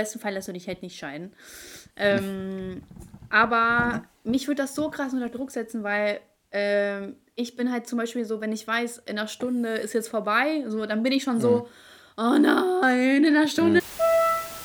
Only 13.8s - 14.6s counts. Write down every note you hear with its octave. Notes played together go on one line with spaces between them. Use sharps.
E5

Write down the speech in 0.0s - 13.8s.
besten Fall lässt du dich halt nicht scheiden. Ähm, aber mich würde das so krass unter Druck setzen, weil ähm, ich bin halt zum Beispiel so, wenn ich weiß, in einer Stunde ist jetzt vorbei, so, dann bin ich schon so, oh nein, in einer Stunde